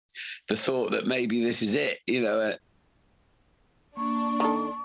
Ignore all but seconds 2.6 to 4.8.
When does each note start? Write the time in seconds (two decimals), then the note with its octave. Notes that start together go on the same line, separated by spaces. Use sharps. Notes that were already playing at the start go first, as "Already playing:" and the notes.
3.97 A#3 D4 C#6
4.40 D#3 A4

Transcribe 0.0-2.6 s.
the thought that maybe this is it, you know.